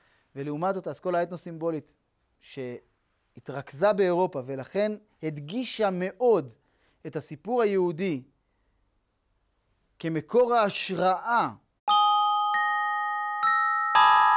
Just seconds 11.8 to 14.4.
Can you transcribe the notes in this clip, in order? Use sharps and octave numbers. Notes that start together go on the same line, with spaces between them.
G#5 D#6 G7
A#6
E6 A#6
G#5 A5 B5 D6 D#6 G#6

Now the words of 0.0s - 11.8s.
ולעומת זאת האסכולה האתנו-סימבולית שהתרכזה באירופה ולכן הדגישה מאוד את הסיפור היהודי כמקור ההשראה